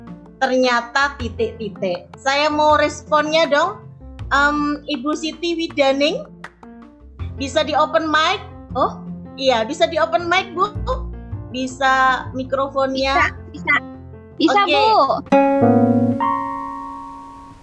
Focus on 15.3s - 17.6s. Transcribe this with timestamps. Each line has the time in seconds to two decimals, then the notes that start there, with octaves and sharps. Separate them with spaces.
15.32 C#4
15.61 A2 A#3 B3
16.20 A#5 C6 C#6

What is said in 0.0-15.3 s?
ternyata titik-titik. Saya mau responnya dong. Um, Ibu Siti Widaning bisa di open mic? Oh, iya bisa di open mic Bu. Bisa mikrofonnya? Bisa, bisa. Bisa okay. Bu.